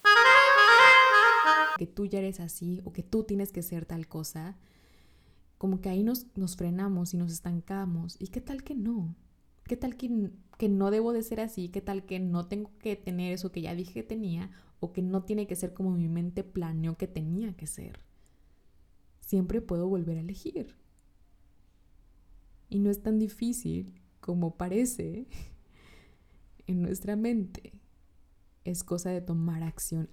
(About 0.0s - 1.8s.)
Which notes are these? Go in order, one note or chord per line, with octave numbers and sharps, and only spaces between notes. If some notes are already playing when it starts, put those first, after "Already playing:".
G#4
A#4
C5
C#5
G#4
A#4
C5
G#4
A#4
D#4